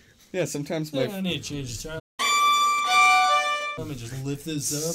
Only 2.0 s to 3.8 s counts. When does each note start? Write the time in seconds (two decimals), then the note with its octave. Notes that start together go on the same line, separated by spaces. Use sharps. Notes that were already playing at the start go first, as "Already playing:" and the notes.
2.19 D6
2.86 F#5 D6
3.28 D5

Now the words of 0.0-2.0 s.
Yeah, sometimes Yeah, my I need to change the tire.